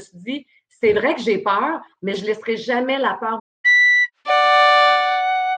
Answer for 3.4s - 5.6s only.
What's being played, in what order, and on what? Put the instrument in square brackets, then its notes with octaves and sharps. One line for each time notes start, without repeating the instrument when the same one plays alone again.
[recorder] B6
[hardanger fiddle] D5 [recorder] F#5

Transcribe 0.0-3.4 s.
me suis dit, c'est vrai que j'ai peur, mais je ne laisserai jamais la peur